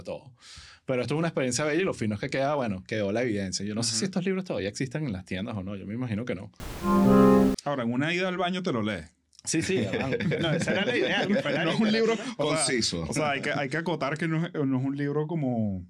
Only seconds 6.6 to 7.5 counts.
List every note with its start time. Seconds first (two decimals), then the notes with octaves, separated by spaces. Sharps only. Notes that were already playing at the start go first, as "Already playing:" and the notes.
6.81 F2 F3 G3 F4
7.05 C3 C4 F4 G#4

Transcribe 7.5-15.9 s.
Ahora, en una ida al baño te lo lees. Sí, sí. No, esa era la idea. No es un libro o sea, Conciso. O sea, hay que, hay que acotar que no es, no es un libro como